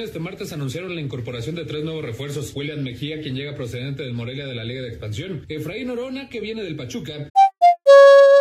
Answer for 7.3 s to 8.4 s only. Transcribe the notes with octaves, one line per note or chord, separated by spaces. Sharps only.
G5
F5
C#5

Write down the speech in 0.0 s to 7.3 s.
Este martes anunciaron la incorporación de tres nuevos refuerzos. William Mejía, quien llega procedente del Morelia de la Liga de Expansión. Efraín Orona, que viene del Pachuca.